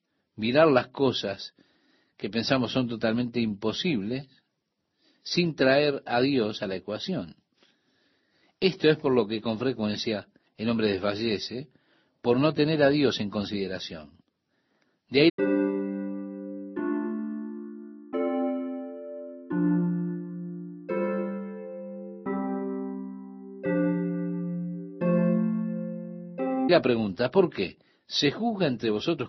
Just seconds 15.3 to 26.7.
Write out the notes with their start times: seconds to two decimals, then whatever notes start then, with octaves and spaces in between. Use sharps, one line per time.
15.38 G3 D4 G4 C5
16.76 A3 D4 F4
18.13 C4 F4 A4 D5
19.50 F3 D4 F4
20.89 G3 F4 A4 C5
22.26 G3 C4 G4
23.63 F3 D4 G4 C5
25.01 F3 A3 F4 C5
26.38 C4 G4 C5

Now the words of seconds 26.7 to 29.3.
la pregunta, ¿por qué? ¿Se juzga entre vosotros